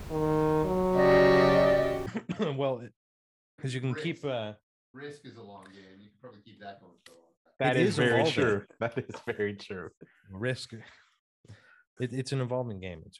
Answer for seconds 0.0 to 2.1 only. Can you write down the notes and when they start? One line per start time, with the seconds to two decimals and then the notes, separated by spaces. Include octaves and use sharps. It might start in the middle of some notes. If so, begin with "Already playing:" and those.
0.11 D#3
0.65 F#3
0.95 C#3 F#4 G4 D5 D#5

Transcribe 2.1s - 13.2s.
well, because you can keep uh Risk is a long game. You can probably keep that going for a long time. That It is, is very evolving. true. That is very true. risk it, it's an evolving game it's